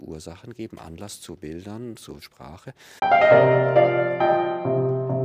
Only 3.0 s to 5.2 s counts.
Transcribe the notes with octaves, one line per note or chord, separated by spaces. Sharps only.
G5
F5
D#5
C3 A#4 D5
F3 D5 F5
F3 D#5 G5
C3
C3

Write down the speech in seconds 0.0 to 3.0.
Ursachen geben Anlass zu Bildern, zu Sprache,